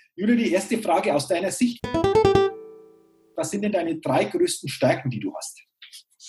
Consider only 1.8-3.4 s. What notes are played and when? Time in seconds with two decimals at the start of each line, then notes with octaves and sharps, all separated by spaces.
1.84 B3
1.94 E4
2.04 G4
2.15 A4
2.25 G4
2.35 G4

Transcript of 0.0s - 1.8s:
Julia, die erste Frage aus deiner Sicht.